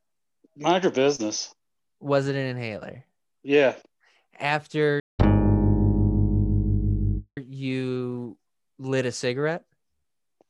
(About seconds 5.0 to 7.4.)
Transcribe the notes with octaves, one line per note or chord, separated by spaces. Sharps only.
G1 G#2